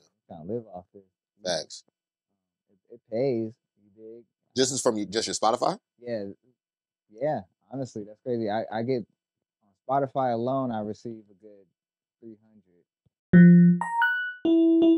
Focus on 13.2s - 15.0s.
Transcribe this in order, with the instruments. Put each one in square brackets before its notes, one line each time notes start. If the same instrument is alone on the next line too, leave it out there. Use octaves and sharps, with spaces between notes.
[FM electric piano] F3
A#5
F#6
E4
E4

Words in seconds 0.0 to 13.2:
Yeah. I'm trying to live off this. Facts. Um, it, it pays. You dig? This is from you, just your Spotify. Yeah, yeah. Honestly, that's crazy. I, I get on Spotify alone. I receive a good three hundred